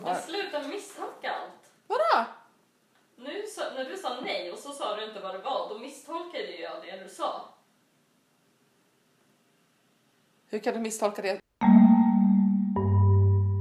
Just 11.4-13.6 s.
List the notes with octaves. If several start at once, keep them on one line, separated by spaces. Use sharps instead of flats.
G3 A3 A#3
G2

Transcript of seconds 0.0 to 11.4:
Men sluta misstolka allt. Vadå? Nu sa, när du sa nej och så sa du inte vad det var, då misstolkade jag det du sa. Hur kan du misstolka det?